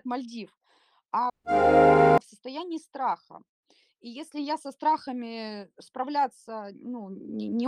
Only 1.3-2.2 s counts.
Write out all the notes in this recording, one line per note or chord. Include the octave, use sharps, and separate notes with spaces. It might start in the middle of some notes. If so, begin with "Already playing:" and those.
D#2 D#3 G#3 C4 F5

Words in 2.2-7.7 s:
в состоянии страха. И если я со страхами справляться ну, не, не